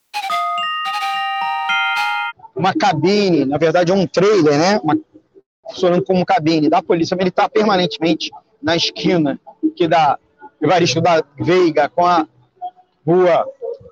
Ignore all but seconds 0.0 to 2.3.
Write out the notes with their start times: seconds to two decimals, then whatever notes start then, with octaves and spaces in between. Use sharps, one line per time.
0.14 G#5
0.22 G5
0.30 F5 D#6
0.58 F7
0.63 A#6
0.85 G5 D#6
0.93 G#5
1.01 G5
1.14 A#6 F7
1.41 A#5
1.69 F6 C7 D#7 G7
1.96 G#5 A#5